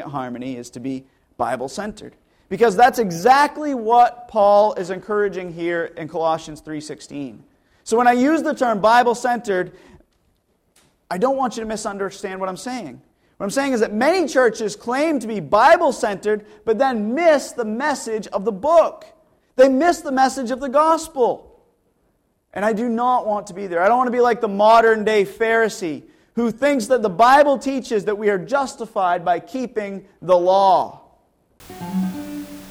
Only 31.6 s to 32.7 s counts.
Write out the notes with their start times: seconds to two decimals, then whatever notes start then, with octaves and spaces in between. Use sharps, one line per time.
31.70 F#4
31.81 F3
31.92 F#3
32.03 D#4
32.14 D4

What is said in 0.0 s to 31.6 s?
at Harmony is to be Bible centered. Because that's exactly what Paul is encouraging here in Colossians 3:16. So when I use the term Bible-centered, I don't want you to misunderstand what I'm saying. What I'm saying is that many churches claim to be Bible centered, but then miss the message of the book. They miss the message of the gospel. And I do not want to be there. I don't want to be like the modern day Pharisee who thinks that the Bible teaches that we are justified by keeping the law.